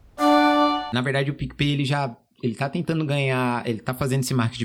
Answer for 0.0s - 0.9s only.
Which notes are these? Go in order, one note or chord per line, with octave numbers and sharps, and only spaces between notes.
D4 D5 F#5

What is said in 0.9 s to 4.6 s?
Na verdade, o PicPay ele já ele tá tentando ganhar, ele tá fazendo esse marketing